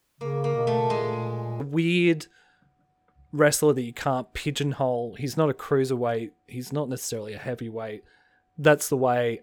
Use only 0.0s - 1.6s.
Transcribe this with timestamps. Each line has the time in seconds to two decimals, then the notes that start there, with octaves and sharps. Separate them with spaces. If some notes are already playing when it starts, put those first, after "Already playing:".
0.21 C#3 A#3
0.44 A#3
0.55 B2
0.67 A3
0.90 A#2 G#3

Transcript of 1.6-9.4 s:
weird wrestler that you can't pigeonhole. He's not a cruiserweight. He's not necessarily a heavyweight. That's the way.